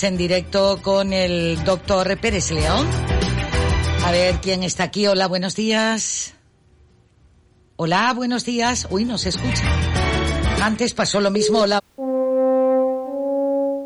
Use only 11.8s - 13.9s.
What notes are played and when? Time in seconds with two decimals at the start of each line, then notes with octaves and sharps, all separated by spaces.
12.00 C4
13.06 C#4